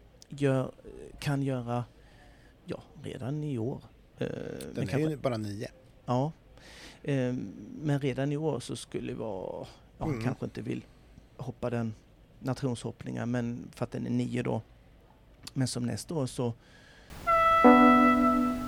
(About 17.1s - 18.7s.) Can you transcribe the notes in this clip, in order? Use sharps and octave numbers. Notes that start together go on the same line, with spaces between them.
E5
B3 D4